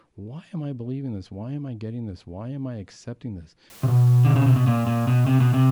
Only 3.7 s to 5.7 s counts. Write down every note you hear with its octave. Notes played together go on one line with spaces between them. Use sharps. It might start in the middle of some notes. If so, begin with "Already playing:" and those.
C3
B2
D3
C#3
C3
B2
A#2
A#2
B2
C3
B2
C3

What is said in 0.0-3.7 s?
why am I believing this? Why am I getting this? Why am I accepting this?